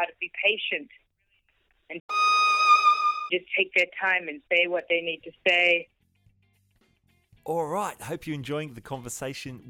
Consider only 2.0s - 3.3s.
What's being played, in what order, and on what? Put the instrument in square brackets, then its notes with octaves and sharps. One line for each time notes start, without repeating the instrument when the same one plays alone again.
[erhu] D#6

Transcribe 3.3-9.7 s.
just take their time and say what they need to say. All right. Hope you're enjoying the conversation